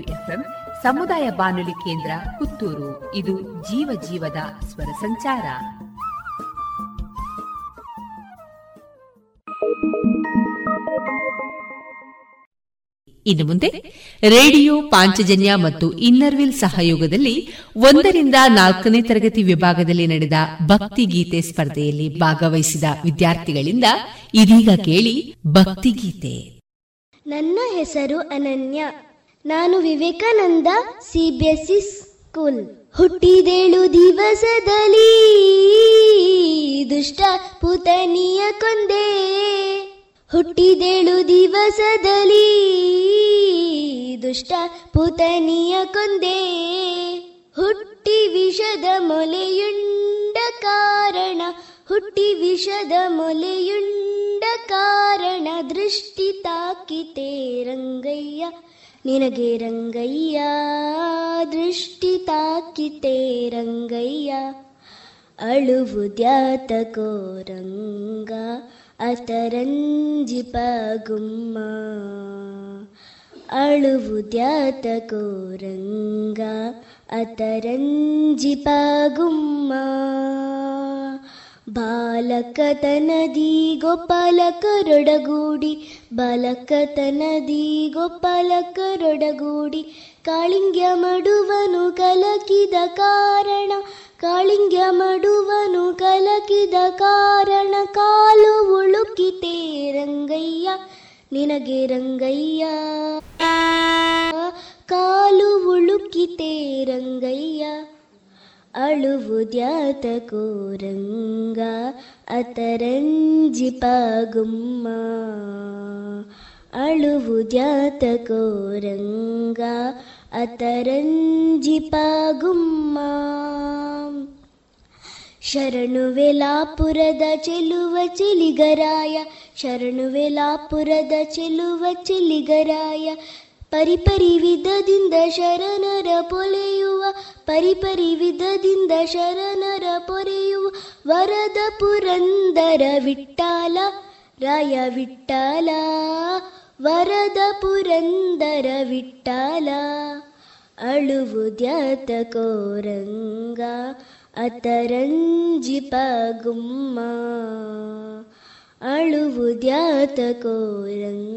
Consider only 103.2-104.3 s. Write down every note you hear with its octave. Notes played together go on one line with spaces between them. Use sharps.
E4